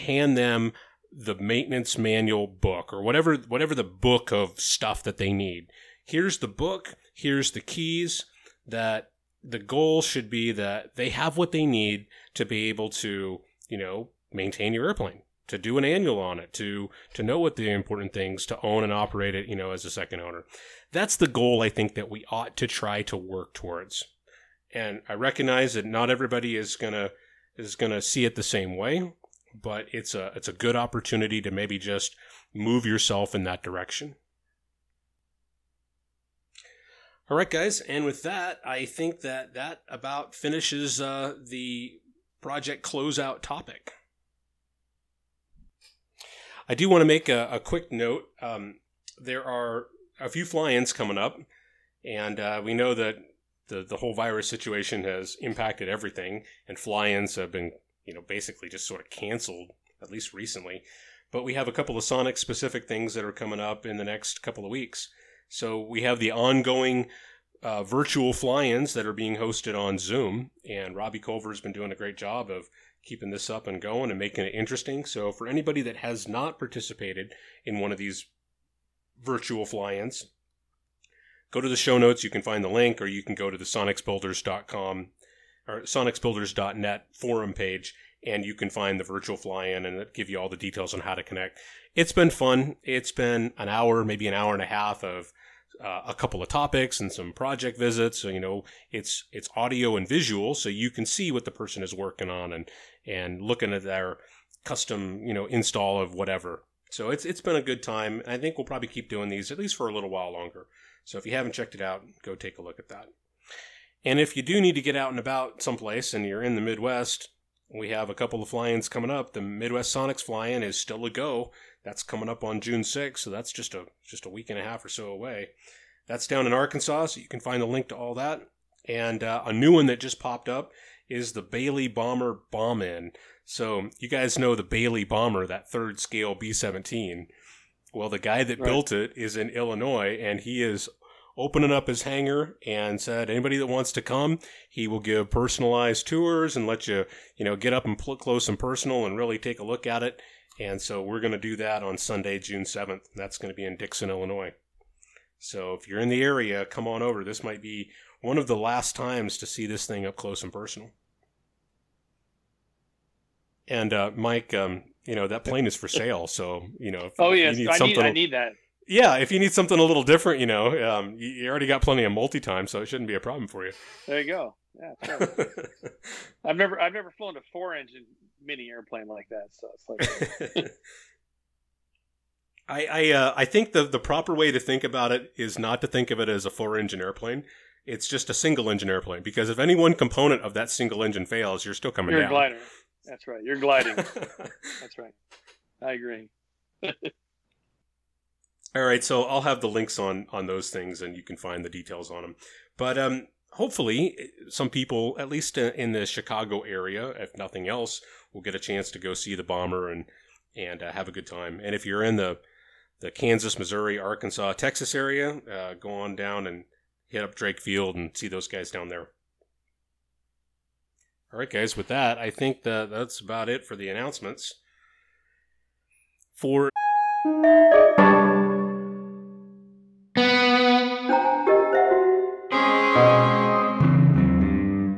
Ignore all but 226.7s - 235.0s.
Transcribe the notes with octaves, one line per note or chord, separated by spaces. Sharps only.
G#5
D#4
E5
G#4 D5 D#5
G3 D4 B4 C#5 D5 A5
B3
D4 C5 G5 A#5
G#5
G4 A#4 D#5
C5 E5 F#5
F#4
G#3 C4 C#4 G#4
B2
C#3 E3 C4
D#2 F#3 C4
G2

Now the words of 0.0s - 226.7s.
hand them the maintenance manual book or whatever, whatever the book of stuff that they need, here's the book, here's the keys that the goal should be that they have what they need to be able to, you know, maintain your airplane, to do an annual on it, to, to know what the important things, to own and operate it, you know, as a second owner. That's the goal I think that we ought to try to work towards. And I recognize that not everybody is gonna, is gonna see it the same way, but it's a, it's a good opportunity to maybe just move yourself in that direction. All right, guys, and with that, I think that that about finishes uh, the project closeout topic. I do want to make a, a quick note. Um, there are a few fly-ins coming up, and uh, we know that the the whole virus situation has impacted everything, and fly-ins have been, you know, basically just sort of canceled at least recently. But we have a couple of Sonex specific things that are coming up in the next couple of weeks. So we have the ongoing uh, virtual fly-ins that are being hosted on Zoom, and Robbie Culver has been doing a great job of keeping this up and going and making it interesting. So for anybody that has not participated in one of these virtual fly-ins, go to the show notes. You can find the link, or you can go to the sonexbuilders.com or sonexbuilders.net forum page and you can find the virtual fly-in and give you all the details on how to connect. It's been fun. It's been an hour, maybe an hour and a half of uh, a couple of topics and some project visits. So, you know, it's, it's audio and visual. So you can see what the person is working on and, and looking at their custom, you know, install of whatever. So it's, it's been a good time. I think we'll probably keep doing these at least for a little while longer. So if you haven't checked it out, go take a look at that. And if you do need to get out and about someplace and you're in the Midwest, we have a couple of fly-ins coming up. The Midwest Sonex fly-in is still a go. That's coming up on June 6th, so that's just a just a week and a half or so away. That's down in Arkansas, so you can find the link to all that. And uh, a new one that just popped up is the Bally Bomber Bomb In. So you guys know the Bally Bomber, that third scale B-17. Well, the guy that right. built it is in Illinois, and he is opening up his hangar and said anybody that wants to come, he will give personalized tours and let you, you know, get up and pl- close and personal and really take a look at it. And so we're going to do that on Sunday, June 7th. That's going to be in Dixon, Illinois. So if you're in the area, come on over. This might be one of the last times to see this thing up close and personal. And uh, Mike, um, you know that plane is for sale. So you know, if, oh yes, I need, I need that yeah, if you need something a little different, you know, um, you, you, already got plenty of multi time, so it shouldn't be a problem for you. There you go. Yeah, sure. I've never I've never flown a four engine mini airplane like that, so it's like. I I, uh, I think the the proper way to think about it is not to think of it as a four engine airplane. It's just a single engine airplane because if any one component of that single engine fails, you're still coming you're down. You're glider. That's right. You're gliding. That's right. I agree. All right, so I'll have the links on on those things, and you can find the details on them. But um, hopefully, some people, at least in the Chicago area, if nothing else, will get a chance to go see the bomber and and uh, have a good time. And if you're in the the Kansas, Missouri, Arkansas, Texas area, uh, go on down and hit up Drake Field and see those guys down there. All right, guys. With that, I think that that's about it for the announcements. For